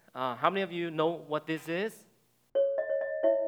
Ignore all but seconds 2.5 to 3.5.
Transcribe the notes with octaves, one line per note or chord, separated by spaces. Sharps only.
A4 C#5
D#5
C#5
D#5
E4 C#5 E5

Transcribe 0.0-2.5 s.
Uh, how many of you know what this is?